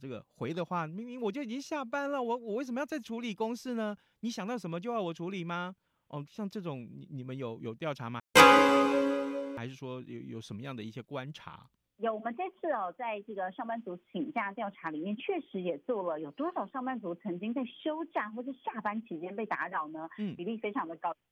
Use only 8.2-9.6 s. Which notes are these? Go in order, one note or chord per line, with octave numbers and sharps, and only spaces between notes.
C#4 G#4 B4 C5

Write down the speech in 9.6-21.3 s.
还是说有有什么样的一些观察？有，我们这次哦，在这个上班族请假调查里面，确实也做了，有多少上班族曾经在休假或是下班期间被打扰呢？嗯，比例非常的高，